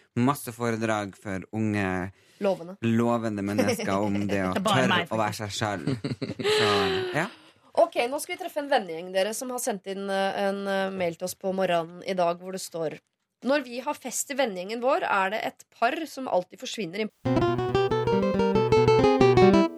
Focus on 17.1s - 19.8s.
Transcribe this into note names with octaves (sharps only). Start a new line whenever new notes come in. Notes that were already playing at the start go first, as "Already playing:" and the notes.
B2 C4
E4
F4
B2
F#4
B2
G4
B2 A4
A#4
G3
C5
G3
A#4
B2 A4
B2 A4
A4
C4 G#4
B2 G4
G3 F#4
E4